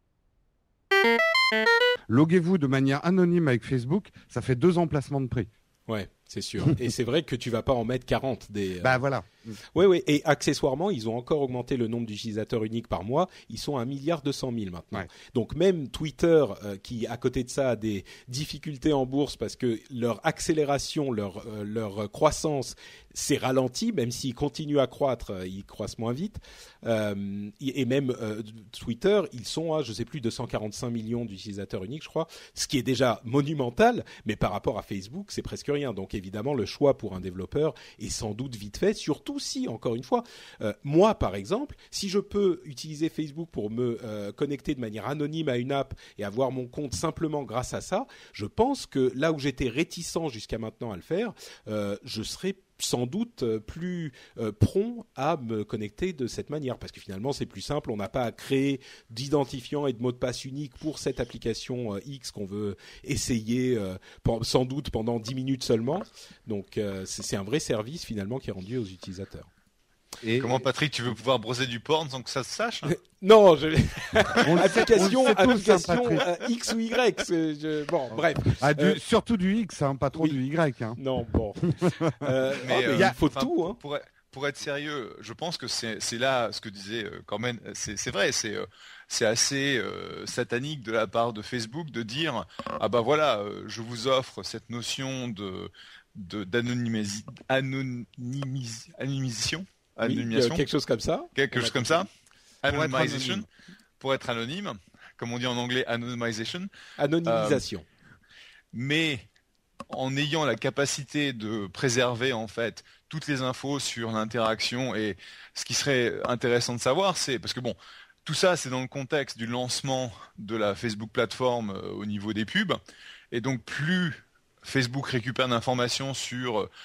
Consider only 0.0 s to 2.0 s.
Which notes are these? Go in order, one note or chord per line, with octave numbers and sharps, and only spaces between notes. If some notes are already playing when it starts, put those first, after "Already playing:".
G4
A#3
E5
C6
A3
A#4
B4